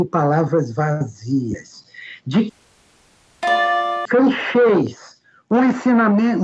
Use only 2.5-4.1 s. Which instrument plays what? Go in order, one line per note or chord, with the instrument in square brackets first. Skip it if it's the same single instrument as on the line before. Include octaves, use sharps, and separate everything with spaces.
[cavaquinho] F4 D5